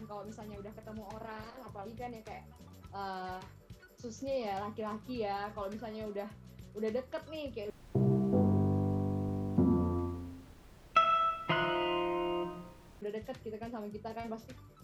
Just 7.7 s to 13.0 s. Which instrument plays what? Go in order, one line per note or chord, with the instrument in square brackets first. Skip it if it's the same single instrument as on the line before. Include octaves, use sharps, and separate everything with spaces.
[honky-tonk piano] C2
G1
F2
[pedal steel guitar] E5
F3 D#4 E5 C6 F#6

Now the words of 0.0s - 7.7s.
kalau misalnya udah ketemu orang apalagi kan ya kayak eh khususnya ya laki-laki ya kalau misalnya udah udah deket nih kayak